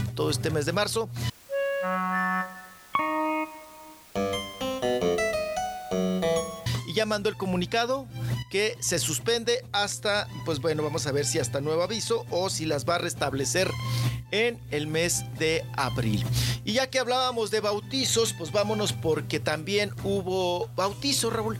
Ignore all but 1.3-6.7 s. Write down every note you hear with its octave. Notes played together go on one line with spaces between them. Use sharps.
C#5
F#3
A6
D#4 C#6
G2
C6
C4
B2
F2
E5
D#5
F#5
F#2
E3
C#6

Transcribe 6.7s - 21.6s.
Y ya mandó el comunicado que se suspende hasta, pues bueno, vamos a ver si hasta nuevo aviso o si las va a restablecer en el mes de abril. Y ya que hablábamos de bautizos, pues vámonos porque también hubo bautizo, Raúl.